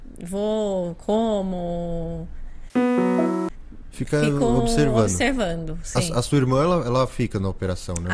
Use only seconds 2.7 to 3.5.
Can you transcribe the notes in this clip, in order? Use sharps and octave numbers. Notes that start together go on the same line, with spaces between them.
B3
F#3
E4